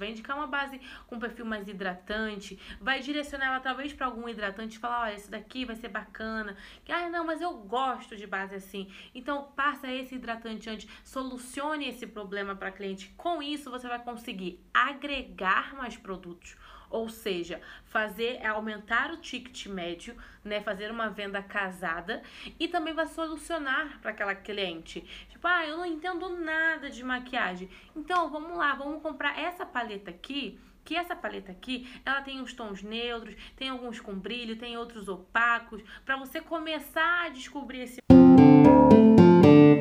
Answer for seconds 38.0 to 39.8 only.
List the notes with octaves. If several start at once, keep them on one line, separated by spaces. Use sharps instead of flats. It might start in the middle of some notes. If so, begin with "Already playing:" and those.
F3 C4
D3
D2
A3
F3
D3